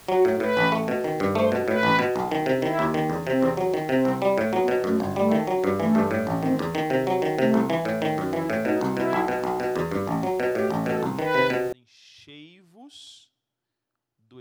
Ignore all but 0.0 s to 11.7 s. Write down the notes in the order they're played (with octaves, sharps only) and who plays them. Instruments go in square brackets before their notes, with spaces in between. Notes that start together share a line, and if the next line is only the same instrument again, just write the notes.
[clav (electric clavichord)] F#3 [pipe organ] F#4
[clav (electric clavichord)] A2
[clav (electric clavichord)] A2 [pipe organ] B4
[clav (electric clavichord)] A1
A3
B2
D#3
G2
[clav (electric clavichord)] A3 [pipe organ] C5
[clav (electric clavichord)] B2
[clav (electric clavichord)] A2 [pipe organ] B4
[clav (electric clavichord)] A1
B2
B1
D#3
C3
[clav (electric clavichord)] D#3 [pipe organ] E4
[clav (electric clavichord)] D#2
D#3
E2
[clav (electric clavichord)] C3 [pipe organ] C4
[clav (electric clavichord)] E2
F#3
D#3
[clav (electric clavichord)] C3 [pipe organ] C4
[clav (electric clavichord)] C2
G3
A2
[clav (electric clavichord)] F#3 [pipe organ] B3
[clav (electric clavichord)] B2
[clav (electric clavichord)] F#2 [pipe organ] A3
[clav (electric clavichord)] G1
[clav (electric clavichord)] G3 [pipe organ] A3
[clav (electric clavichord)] D#3
F#3
G2
[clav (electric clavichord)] E3 [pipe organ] A3
[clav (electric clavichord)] G2
A2
A1
[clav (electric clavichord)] D#3 [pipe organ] C4
[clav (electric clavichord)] E2
D#3
C3
F#3
D#3
[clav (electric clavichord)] C3 [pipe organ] A3
[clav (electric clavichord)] C2
E3
A2
D#3
F#2
[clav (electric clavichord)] E3 [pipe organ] E4
[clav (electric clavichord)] A2
[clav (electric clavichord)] B2 [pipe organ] D#4
[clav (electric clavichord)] C2
[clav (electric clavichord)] B2 [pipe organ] E4
[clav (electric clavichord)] B1
B2
B1
B2
E2
G2
A1
F#3
B2
[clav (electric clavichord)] A2 [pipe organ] G4
[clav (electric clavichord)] A1
[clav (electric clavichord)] B2 [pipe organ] A4
[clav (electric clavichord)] C2
[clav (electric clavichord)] D#3 [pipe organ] B4
[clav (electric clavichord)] C3
B2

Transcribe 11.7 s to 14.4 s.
enchei-vos do